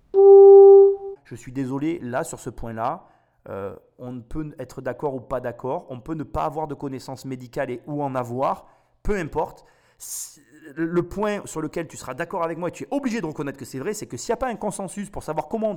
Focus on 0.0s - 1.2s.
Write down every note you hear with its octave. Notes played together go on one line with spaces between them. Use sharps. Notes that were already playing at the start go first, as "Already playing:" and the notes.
G4